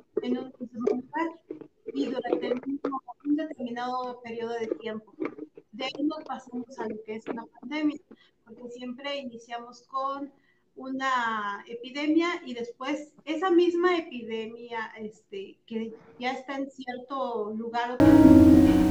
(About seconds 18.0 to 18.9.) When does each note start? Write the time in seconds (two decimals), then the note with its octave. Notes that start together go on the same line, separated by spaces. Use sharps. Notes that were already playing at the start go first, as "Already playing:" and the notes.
Already playing: G#2 E3 C#4 D#4
18.23 F2
18.54 F#3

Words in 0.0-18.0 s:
en un mismo lugar y durante un determinado periodo de tiempo. De ahí nos pasamos a lo que es una pandemia, porque siempre iniciamos con una epidemia y después esa misma epidemia este, que ya está en cierto lugar o